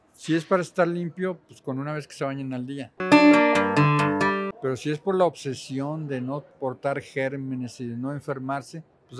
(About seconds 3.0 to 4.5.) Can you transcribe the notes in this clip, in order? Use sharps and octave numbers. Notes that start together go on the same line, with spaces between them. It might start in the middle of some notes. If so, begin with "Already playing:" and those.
Already playing: F#3
D4
A#3
G2
D3
G2
G3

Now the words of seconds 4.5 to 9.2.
Pero si es por la obsesión de no portar gérmenes y de no enfermarse, pues